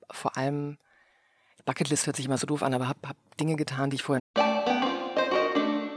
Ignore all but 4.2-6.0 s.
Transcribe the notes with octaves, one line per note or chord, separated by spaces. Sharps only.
A3 D5 G5 A5
B3 G5
C4 F4
C5 D#5
F#4 A#4 D#5
A3 D4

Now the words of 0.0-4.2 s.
vor allem Bucketlist hört sich immer so doof an, aber habe hab Dinge getan, die ich vorher